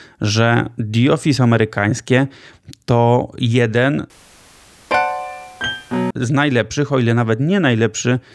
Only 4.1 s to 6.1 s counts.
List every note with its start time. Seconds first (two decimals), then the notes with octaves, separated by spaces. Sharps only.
4.91 C5 D5 F#5 A5 D7
5.61 G6 G7
5.91 B2 F#3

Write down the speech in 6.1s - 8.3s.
z najlepszych, o ile nawet nie najlepszy